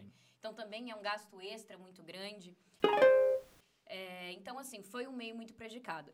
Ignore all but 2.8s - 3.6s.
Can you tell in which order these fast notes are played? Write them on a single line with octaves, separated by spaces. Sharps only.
G#4 A#5 G#5 D5 C5